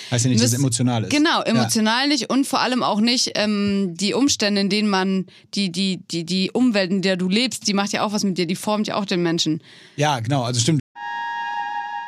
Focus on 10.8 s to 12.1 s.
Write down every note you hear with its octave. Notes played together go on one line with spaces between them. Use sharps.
G#5 A#5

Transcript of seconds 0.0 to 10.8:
Heißt ja nicht, dass es emotional ist. Genau, Ja. emotional nicht und vor allem auch nicht ähm, die Umstände, in denen man, die, die, die, die Umwelt, in der du lebst, die macht ja auch was mit dir, die formt ja auch den Menschen. Ja, genau. Also stimmt.